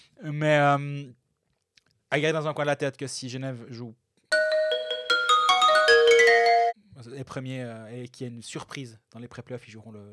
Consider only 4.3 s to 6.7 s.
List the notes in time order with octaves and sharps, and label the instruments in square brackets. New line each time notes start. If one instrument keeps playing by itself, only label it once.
[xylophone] D#5 F#6
D#5
B4
B4
B4 F6
B4 D#6
F#5 C#6
D#6
D#5
F#6
A#4 G#6
A#4 C#7
B6
F5 A#6
F5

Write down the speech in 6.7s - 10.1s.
les premiers euh, et qu'il y a une surprise dans les pré-playoffs, ils joueront le,